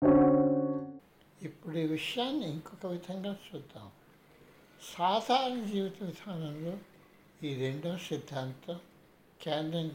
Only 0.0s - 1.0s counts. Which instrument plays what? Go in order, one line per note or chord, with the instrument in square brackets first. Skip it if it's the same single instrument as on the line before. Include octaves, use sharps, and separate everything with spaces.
[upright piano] D3 C4 C#4 F#4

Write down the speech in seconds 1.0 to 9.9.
ఇప్పుడు ఈ విషయాన్ని ఇంకొక విధంగా చూద్దాం. సాధారణ జీవిత విధానంలో ఈ రెండవ సిద్ధాంతం కేంద్రం